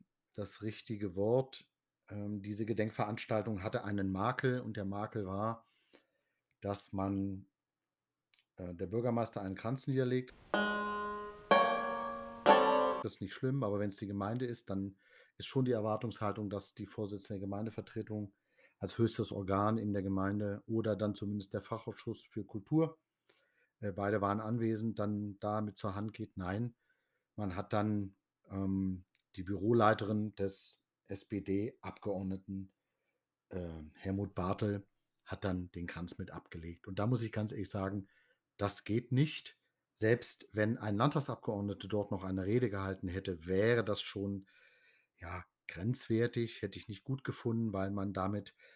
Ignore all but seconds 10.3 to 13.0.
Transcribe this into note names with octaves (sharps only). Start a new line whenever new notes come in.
G#3
A#3 C#5 G5
G3 C4 A4 C#5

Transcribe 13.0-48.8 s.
Das ist nicht schlimm, aber wenn es die Gemeinde ist, dann ist schon die Erwartungshaltung, dass die Vorsitzende der Gemeindevertretung als höchstes Organ in der Gemeinde oder dann zumindest der Fachausschuss für Kultur, äh, beide waren anwesend, dann da mit zur Hand geht. Nein, man hat dann ähm, die Büroleiterin des SPD-Abgeordneten äh, Helmut Bartel hat dann den Kranz mit abgelegt. Und da muss ich ganz ehrlich sagen, das geht nicht. Selbst wenn ein Landtagsabgeordneter dort noch eine Rede gehalten hätte, wäre das schon ja, grenzwertig, hätte ich nicht gut gefunden, weil man damit